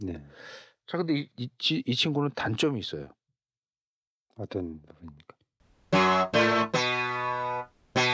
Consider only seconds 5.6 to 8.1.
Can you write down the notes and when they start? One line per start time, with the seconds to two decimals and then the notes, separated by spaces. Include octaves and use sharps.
5.93 F#2 F#3
6.34 A2 A3
6.74 B2 B3
7.96 B2 B3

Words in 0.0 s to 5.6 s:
네. 자, 근데 이, 이, 치- 이 친구는 단점이 있어요. 어떤 부분입니까?